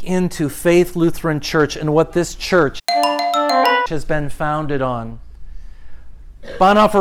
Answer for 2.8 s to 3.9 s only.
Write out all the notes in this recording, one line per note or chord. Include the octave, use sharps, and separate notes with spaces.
F5
D4
B5
F5
D4 E6
C4 F5
B4 B5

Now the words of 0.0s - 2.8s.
into Faith Lutheran Church and what this church